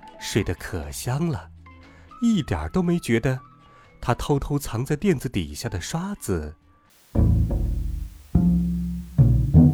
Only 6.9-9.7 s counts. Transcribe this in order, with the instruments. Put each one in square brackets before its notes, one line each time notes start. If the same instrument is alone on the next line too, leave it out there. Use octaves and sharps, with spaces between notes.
[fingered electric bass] D1 A1 E2
D1 G1
C2 F3
A#1 A#2 C#3
E2 D3 D#3 B3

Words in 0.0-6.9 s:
睡得可香了，一点都没觉得他偷偷藏在垫子底下的刷子